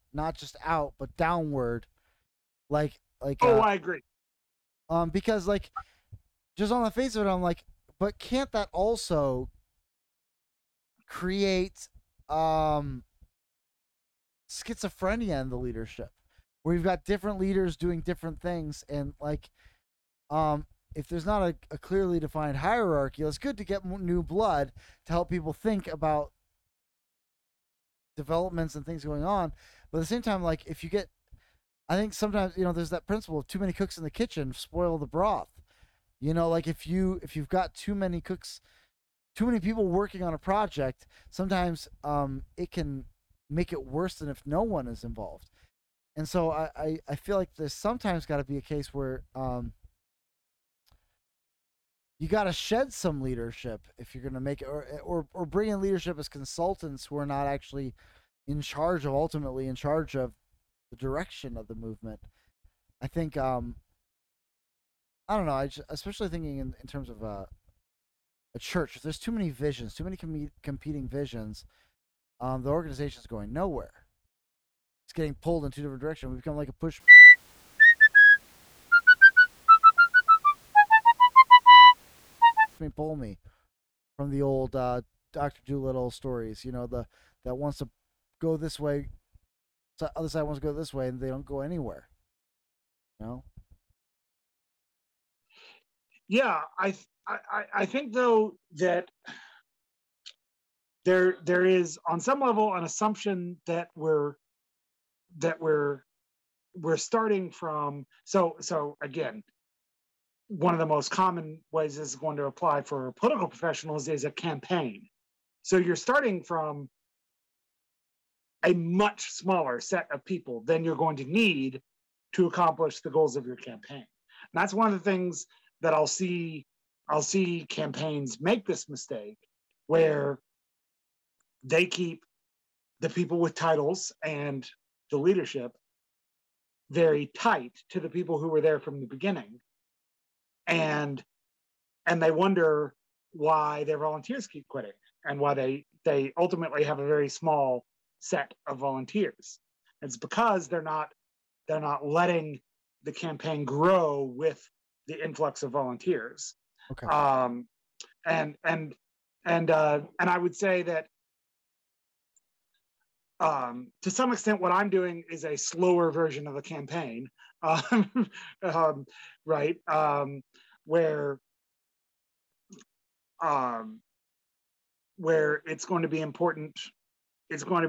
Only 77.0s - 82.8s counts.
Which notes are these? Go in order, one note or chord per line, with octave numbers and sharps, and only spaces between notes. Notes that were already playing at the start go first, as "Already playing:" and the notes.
B6
A6
A#6
A6
G#6
F6
F#6
G6
F#6
E6
E6
F6
F#6
E6
D6
G#5
A5
A#5
B5
C6
B5
B5
A#5
A5